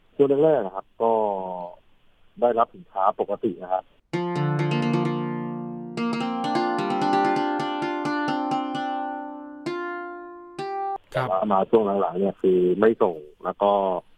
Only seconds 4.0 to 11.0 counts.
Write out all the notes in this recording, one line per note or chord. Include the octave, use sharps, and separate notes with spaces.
F3
D3
F3
A#3
A#3
F3
F3
A#3
A#3
C4
D4
F4
G3
C4
D4
G4
F4
D4
D4
F4
D4
C4
C4
D4
F4
G4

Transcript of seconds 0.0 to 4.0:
ช่วงแรกๆนะครับ ก็ได้รับสินค้าปกตินะครับ